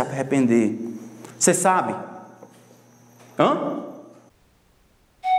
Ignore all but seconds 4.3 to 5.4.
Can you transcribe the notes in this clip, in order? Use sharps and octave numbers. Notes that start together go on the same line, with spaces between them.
F#5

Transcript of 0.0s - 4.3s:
arrepender. Você sabe? Hã?